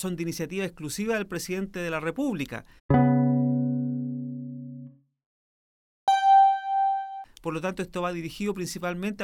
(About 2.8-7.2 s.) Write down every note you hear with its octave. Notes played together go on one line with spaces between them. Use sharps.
C#3 B3
G5